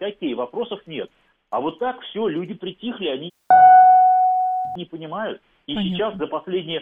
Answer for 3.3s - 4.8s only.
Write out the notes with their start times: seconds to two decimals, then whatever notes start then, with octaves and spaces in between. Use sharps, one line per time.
3.50 F#5